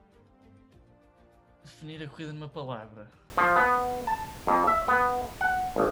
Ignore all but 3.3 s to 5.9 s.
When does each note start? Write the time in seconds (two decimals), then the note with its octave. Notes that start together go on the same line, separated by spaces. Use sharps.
3.37 F3
3.56 B3
4.07 A5
4.47 F2
4.67 E5
4.88 B3
5.41 F#5
5.76 G#1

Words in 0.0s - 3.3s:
Definir a corrida numa palavra.